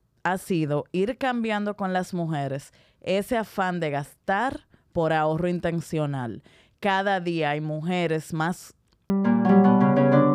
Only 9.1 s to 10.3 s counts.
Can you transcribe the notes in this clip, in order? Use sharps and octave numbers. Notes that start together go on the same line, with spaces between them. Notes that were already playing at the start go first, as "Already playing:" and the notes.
Already playing: G3
A#2 A#3
F#3 G3
B2 B3
C#3 C#4
C#3 C#4
D3 D4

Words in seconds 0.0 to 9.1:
ha sido ir cambiando con las mujeres ese afán de gastar por ahorro intencional. Cada día hay mujeres más